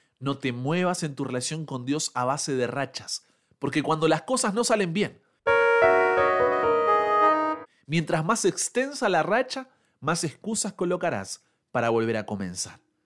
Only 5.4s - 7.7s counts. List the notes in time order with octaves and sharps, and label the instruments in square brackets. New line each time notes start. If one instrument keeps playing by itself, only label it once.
[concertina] A#4 [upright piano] C#5
[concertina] F#4 [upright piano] E5
[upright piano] C#5 [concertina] D#5
[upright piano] B4
[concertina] D#5
[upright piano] A#4
[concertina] G#4
D#4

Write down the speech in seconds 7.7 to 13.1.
mientras más extensa la racha, más excusas colocarás para volver a comenzar.